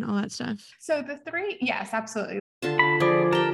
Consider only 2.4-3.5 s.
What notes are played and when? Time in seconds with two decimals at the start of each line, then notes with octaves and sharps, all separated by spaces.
2.62 D3 F4 A5
2.79 B5
3.00 F3 G#4 D5
3.32 G4 A#4 G5 A5